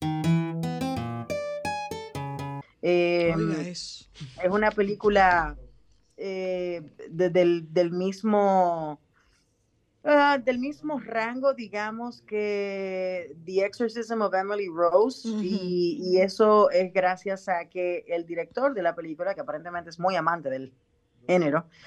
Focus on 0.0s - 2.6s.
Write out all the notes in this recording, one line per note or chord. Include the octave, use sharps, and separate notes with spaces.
D#3
E3
B3
C4
A#2
D5
G#5
A4
C#3
C#3